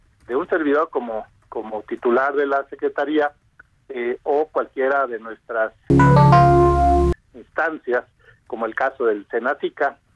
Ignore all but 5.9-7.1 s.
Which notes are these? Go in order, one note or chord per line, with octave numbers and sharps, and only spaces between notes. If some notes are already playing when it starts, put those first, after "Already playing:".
Already playing: C#2 C#3 F3
B4
D4
F4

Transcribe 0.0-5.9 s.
de un servidor como, como titular de la Secretaría eh, o cualquiera de nuestras